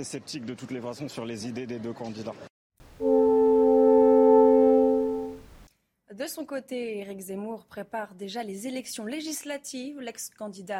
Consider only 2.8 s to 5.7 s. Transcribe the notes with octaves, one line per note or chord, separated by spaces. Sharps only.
C4 A4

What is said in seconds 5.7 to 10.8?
De son côté, Éric Zemmour prépare déjà les élections législatives. L'ex-candidat